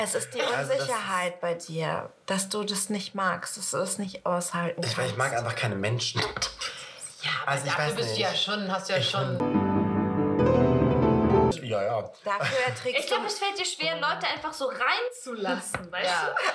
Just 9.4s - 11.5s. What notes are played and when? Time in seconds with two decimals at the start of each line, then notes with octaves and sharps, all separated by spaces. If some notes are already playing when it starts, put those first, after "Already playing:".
Already playing: A1 D3 B3 A4 B4
9.54 G2
9.75 A1
9.96 A1
10.17 D3
10.39 E1 B4
10.46 C5
10.54 B3 B4
10.60 C3
10.81 D2
10.91 B4
11.02 E3 A3 A4
11.23 E1
11.30 G4
11.34 A3 A4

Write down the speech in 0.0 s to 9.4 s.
Es ist die Also Unsicherheit bei dir, dass du das nicht magst, du das nicht aushalten Ich, kannst. ich mag einfach keine Menschen. Ja, aber Also ich dafür weiß bist du nicht. ja schon, hast du ja Ich schon.